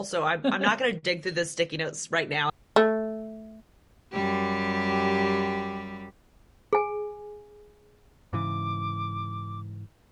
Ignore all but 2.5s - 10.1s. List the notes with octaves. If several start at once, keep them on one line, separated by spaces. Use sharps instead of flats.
A3
F#2 G3 G4
G#4 G#5
G#2 C#3 E3 D6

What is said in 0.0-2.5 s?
So I'm, I'm not going to dig through the sticky notes right now.